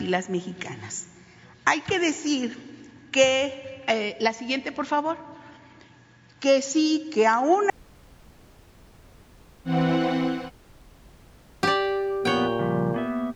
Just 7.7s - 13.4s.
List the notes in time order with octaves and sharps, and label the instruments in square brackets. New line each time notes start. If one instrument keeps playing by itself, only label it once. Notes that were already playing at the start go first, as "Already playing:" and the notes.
[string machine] E3 C4 F#5
[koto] G4 D5
[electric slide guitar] F2 B3 F#5 [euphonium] A#2 [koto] C#5 G5
[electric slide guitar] C#3 F3 G3
A#3 B3 E5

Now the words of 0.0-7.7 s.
y las mexicanas. Hay que decir que, eh, la siguiente por favor, que sí, que aún